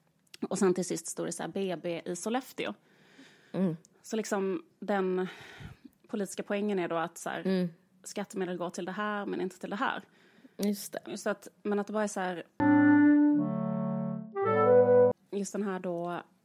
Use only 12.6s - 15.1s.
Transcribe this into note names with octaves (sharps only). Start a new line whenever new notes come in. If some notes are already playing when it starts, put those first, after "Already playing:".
Already playing: A2 G3 C4 D4
D3 F#3 A3
G4
A2 G3 B3 A4
B4
B4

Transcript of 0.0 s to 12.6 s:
Och sen till sist står det så här, BB i Sollefteå. Så liksom den politiska poängen är då att så här, skattemedel går till det här men inte till det här. Just det. Just att, men att det bara är så här,